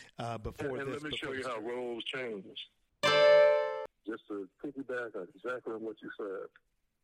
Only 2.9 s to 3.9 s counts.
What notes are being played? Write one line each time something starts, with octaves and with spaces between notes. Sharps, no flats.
A4 C5 D5